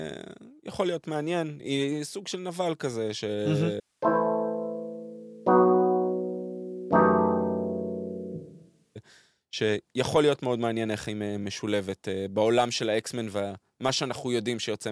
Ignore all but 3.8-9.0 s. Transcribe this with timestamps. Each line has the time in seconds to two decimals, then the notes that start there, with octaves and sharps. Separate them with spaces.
4.02 E3 A3 E4 A4 C5
5.46 F#3 B3 D#4 F#4
6.91 F#2 E3 A3 D#4 G4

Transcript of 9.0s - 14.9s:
שיכול להיות מאוד מעניין איך היא משולבת אה, בעולם של האקסמן ומה שאנחנו יודעים שיוצא